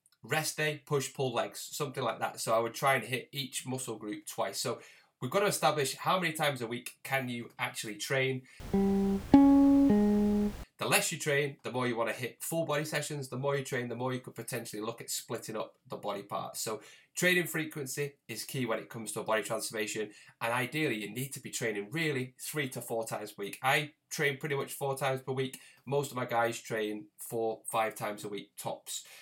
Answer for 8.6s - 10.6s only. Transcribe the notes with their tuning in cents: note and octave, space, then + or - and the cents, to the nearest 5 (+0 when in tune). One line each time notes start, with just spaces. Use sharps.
G3 +5
C#4 +5
G#3 -5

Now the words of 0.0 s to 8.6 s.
rest day, push pull legs, something like that. So I would try and hit each muscle group twice. So we've got to establish how many times a week can you actually train.